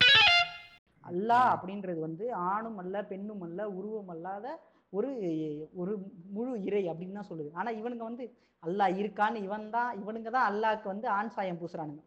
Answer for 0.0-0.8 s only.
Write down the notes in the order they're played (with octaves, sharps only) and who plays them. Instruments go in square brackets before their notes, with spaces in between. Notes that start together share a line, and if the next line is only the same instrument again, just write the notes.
[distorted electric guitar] B4
C#5
A4
G#5
F5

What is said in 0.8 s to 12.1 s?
அல்லாஹ் ம். அப்படின்றது வந்து ஆணும் அல்ல பெண்ணும் அல்ல உருவம் அல்லாத ஒரு ஒரு முழு இறை அப்படின்னு தான் சொல்லுது. ஆனா இவனுங்க வந்து அல்லாஹ் இருக்கான்னு இவன் தான் இவனுங்க தான் அல்லாஹ்க்கு வந்து ஆண் சாயம் பூசுறானுங்க.